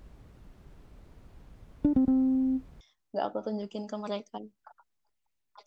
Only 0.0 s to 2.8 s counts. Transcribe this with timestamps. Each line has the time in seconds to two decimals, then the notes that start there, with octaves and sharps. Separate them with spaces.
1.84 D4
1.96 C4
2.08 C4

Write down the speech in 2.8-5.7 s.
nggak aku tunjukin ke mereka.